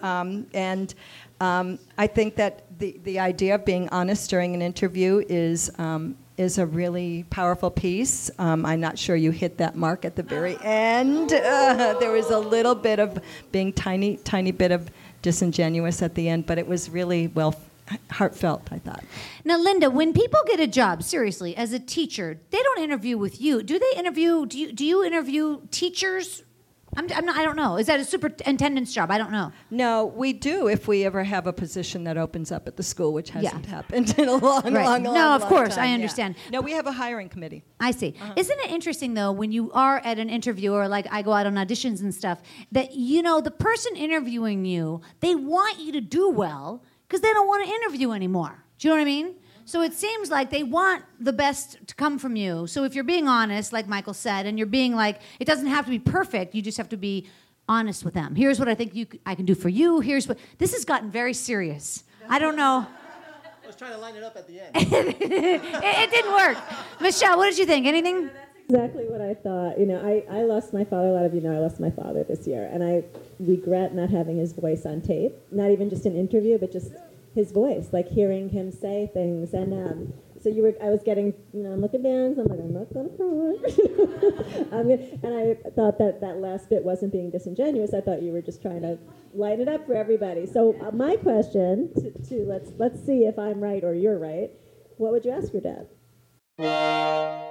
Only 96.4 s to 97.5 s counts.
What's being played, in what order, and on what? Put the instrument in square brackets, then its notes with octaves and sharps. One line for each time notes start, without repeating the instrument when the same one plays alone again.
[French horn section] D#3 [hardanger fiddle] D#5 F5